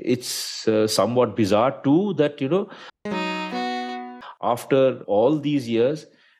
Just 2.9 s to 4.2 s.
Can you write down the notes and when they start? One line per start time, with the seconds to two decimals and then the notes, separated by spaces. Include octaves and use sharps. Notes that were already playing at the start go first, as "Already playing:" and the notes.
3.05 G#3
3.11 F#3 D#4
3.52 B3 F#4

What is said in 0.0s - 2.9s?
It's uh, somewhat bizarre too that, you know,